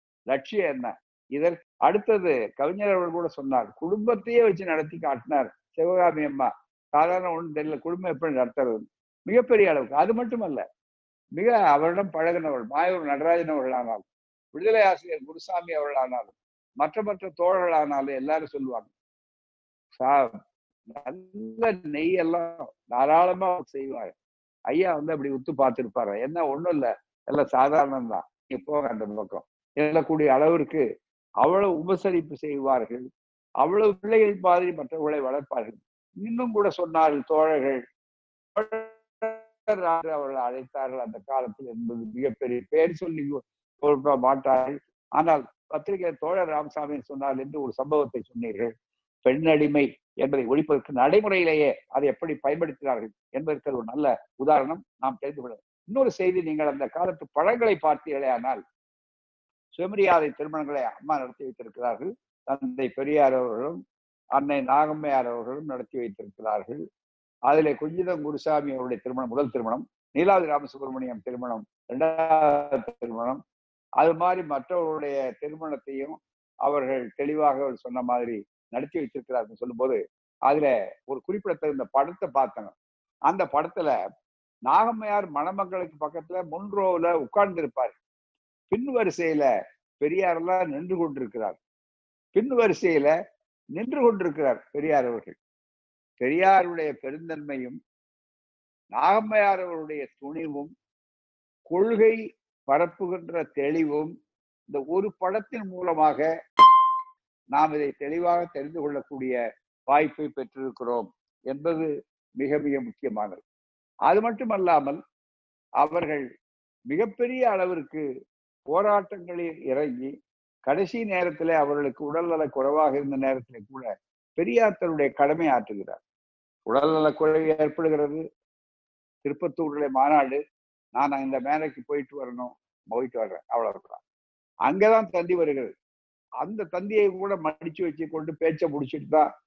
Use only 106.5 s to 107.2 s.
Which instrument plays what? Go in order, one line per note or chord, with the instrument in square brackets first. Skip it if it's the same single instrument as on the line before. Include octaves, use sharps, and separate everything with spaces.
[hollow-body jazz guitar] C6